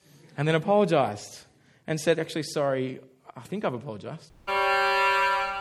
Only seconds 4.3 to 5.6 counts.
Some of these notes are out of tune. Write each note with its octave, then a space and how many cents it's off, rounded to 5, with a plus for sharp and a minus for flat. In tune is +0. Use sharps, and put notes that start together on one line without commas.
G3 +0 C#5 +0